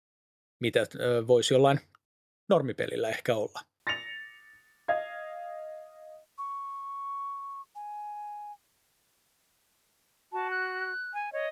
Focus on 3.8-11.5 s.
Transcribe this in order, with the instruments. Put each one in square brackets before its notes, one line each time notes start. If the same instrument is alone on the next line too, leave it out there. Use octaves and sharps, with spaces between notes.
[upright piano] A6 A#6 C#7 F7
D#5 F5 G#6
[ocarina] C#6
G#5
[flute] F#4 [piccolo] A5
[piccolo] F#6
[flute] G#5
[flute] C#5 [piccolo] D#5